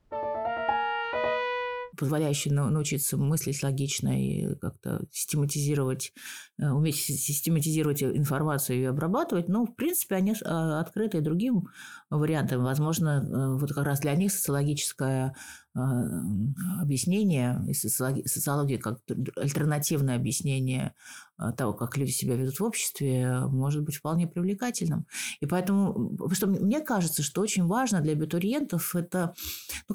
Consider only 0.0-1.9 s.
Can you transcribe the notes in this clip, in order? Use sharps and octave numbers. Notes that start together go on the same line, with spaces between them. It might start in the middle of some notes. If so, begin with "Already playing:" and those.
A4 D5
D5
E5
A#4 F5
E5
G#5
B4 D#5
D#5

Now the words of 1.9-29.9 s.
позволяющая научиться мыслить логично и как-то систематизировать, э, уметь систематизировать информацию и обрабатывать, ну, в принципе, они открыты и другим вариантам. Возможно, вот как раз для них социологическое объяснение, и социология как альтернативное объяснение того, как люди себя ведут в обществе, может быть вполне привлекательным. И поэтому, что мне кажется, что очень важно для абитуриентов это, ну,